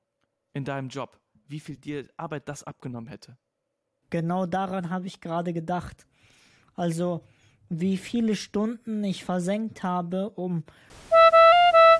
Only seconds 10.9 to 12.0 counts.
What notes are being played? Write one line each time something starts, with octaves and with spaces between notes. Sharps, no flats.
E5
E5
F5
E5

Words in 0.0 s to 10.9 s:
in deinem Job wie viel dir Arbeit das abgenommen hätte. Genau daran habe ich gerade gedacht. Also, wie viele Stunden ich versenkt habe, um